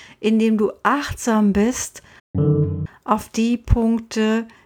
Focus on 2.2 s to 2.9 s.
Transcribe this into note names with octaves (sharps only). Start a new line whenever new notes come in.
F#2 D3 D#3